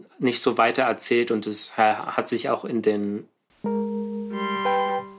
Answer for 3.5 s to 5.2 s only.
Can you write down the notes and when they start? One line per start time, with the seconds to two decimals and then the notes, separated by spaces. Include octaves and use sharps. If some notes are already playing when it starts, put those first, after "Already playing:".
3.64 G#3 A#4
4.33 G3 C6
4.65 B4 G5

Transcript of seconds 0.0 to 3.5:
nicht so weiter erzählt und das hat sich auch in den